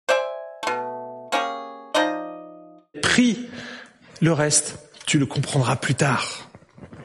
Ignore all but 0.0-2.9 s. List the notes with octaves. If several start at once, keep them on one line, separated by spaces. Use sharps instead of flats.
C5 D5 E5 G#5
B2 A3
A#3 C#4 G4 G#4
F3 D#4 D5 D#5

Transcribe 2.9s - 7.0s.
Prie. Le reste, tu le comprendras plus tard,